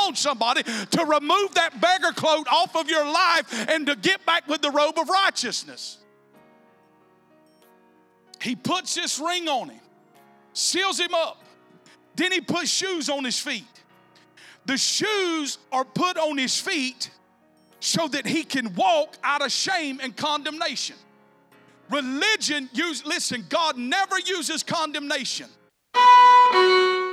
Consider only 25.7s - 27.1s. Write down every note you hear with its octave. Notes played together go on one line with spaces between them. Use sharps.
B4
F#4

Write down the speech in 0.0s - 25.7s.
on, somebody, to remove that beggar cloak off of your life and to get back with the robe of righteousness. He puts this ring on him, seals him up. Then he puts shoes on his feet. The shoes are put on his feet so that he can walk out of shame and condemnation. Religion use listen, God never uses condemnation.